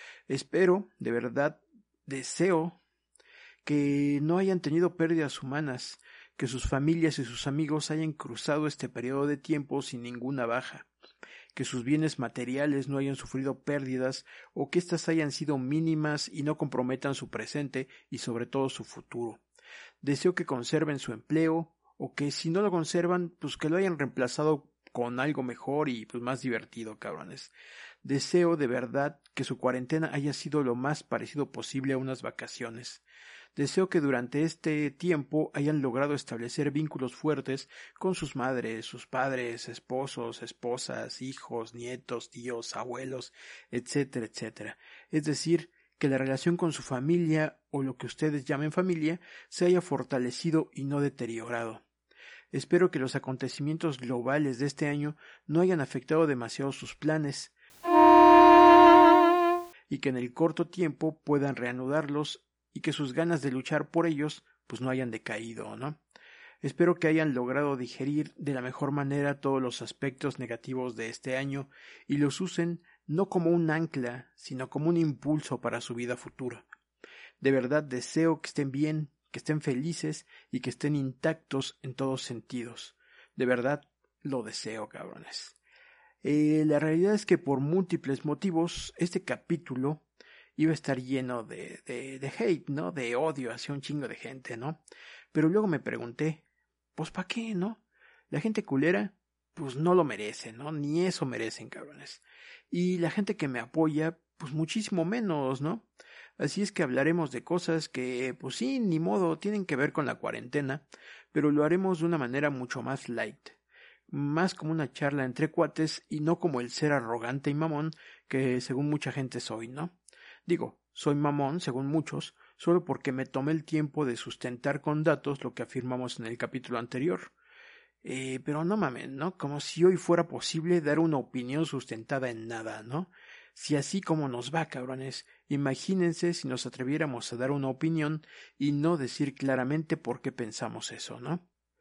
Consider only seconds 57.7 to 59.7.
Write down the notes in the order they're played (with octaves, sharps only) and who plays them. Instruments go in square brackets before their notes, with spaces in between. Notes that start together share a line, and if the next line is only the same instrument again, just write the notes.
[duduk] D#4 [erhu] F4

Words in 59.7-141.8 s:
y que en el corto tiempo puedan reanudarlos y que sus ganas de luchar por ellos pues no hayan decaído, ¿no? Espero que hayan logrado digerir de la mejor manera todos los aspectos negativos de este año y los usen no como un ancla, sino como un impulso para su vida futura. De verdad deseo que estén bien, que estén felices y que estén intactos en todos sentidos. De verdad lo deseo, cabrones. Eh, la realidad es que por múltiples motivos este capítulo iba a estar lleno de, de, de hate, ¿no? De odio hacia un chingo de gente, ¿no? Pero luego me pregunté, pues ¿para qué, no? La gente culera, pues no lo merece, ¿no? Ni eso merecen, cabrones. Y la gente que me apoya, pues muchísimo menos, ¿no? Así es que hablaremos de cosas que, pues sí, ni modo, tienen que ver con la cuarentena, pero lo haremos de una manera mucho más light, más como una charla entre cuates y no como el ser arrogante y mamón que según mucha gente soy, ¿no? Digo, soy mamón, según muchos, solo porque me tomé el tiempo de sustentar con datos lo que afirmamos en el capítulo anterior. Eh, pero no mamen, ¿no? Como si hoy fuera posible dar una opinión sustentada en nada, ¿no? Si así como nos va, cabrones, imagínense si nos atreviéramos a dar una opinión y no decir claramente por qué pensamos eso, ¿no?